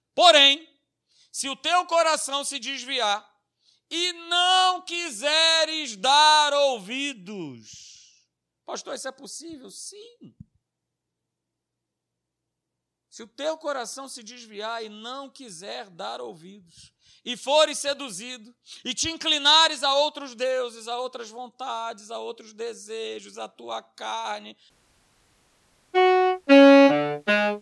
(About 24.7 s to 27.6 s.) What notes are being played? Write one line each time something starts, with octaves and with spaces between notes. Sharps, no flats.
F#4
C#4
D3
G#3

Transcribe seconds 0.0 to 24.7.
Porém, se o teu coração se desviar e não quiseres dar ouvidos, Pastor, isso é possível? Sim. Se o teu coração se desviar e não quiser dar ouvidos, e fores seduzido, e te inclinares a outros deuses, a outras vontades, a outros desejos, a tua carne,